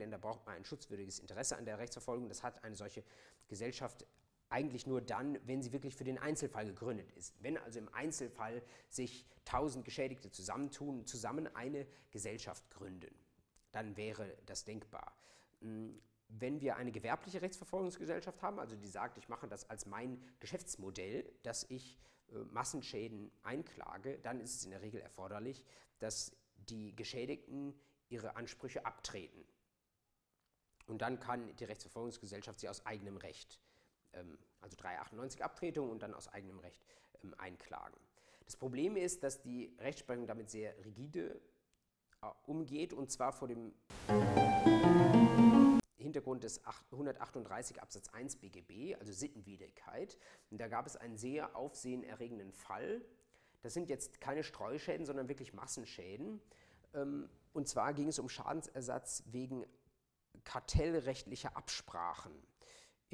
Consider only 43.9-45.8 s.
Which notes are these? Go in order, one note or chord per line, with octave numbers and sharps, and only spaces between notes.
G#2
G2
G5
E4
F3
C3
A#3
A#3
C#4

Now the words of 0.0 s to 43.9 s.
denn da braucht man ein schutzwürdiges Interesse an der Rechtsverfolgung. Das hat eine solche Gesellschaft eigentlich nur dann, wenn sie wirklich für den Einzelfall gegründet ist. Wenn also im Einzelfall sich tausend Geschädigte zusammentun, zusammen eine Gesellschaft gründen, dann wäre das denkbar. Hm, wenn wir eine gewerbliche Rechtsverfolgungsgesellschaft haben, also die sagt, ich mache das als mein Geschäftsmodell, dass ich äh, Massenschäden einklage, dann ist es in der Regel erforderlich, dass die Geschädigten ihre Ansprüche abtreten. Und dann kann die Rechtsverfolgungsgesellschaft sie aus eigenem Recht, also 398 Abtretung und dann aus eigenem Recht ähm, einklagen. Das Problem ist, dass die Rechtsprechung damit sehr rigide äh, umgeht und zwar vor dem